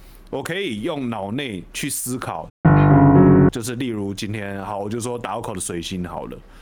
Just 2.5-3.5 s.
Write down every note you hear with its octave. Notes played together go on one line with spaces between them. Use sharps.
G1
C#3
F#3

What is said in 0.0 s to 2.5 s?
我可以用脑内去思考。